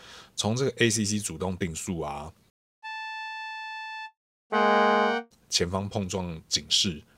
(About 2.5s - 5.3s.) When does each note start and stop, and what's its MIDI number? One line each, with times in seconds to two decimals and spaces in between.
2.84 4.05 81
4.52 5.11 56
4.52 5.17 58
4.52 5.17 78
4.52 5.17 79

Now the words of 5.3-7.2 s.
前方碰撞警示